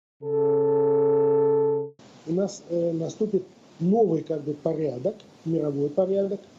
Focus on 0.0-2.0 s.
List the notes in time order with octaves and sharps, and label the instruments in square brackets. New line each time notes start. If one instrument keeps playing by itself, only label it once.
[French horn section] C#3 A4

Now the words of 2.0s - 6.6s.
у нас э, наступит новый как бы порядок, мировой порядок,